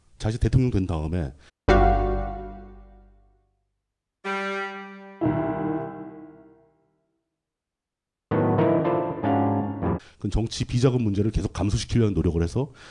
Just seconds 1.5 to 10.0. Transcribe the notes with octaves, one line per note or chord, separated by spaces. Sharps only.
G1 G3 F#4 F5
G3
C2 D#3 E4
A2 D#3 F#3 B3
D3 E3 F3 D#4 E4 A#4
D4 E4 F4 A4 C5 D5
G#2 C#4 D4 F#4 F5
F2 A2 G3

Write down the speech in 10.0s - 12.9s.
그 정치 비자금 문제를 계속 감소시키려는 노력을 해서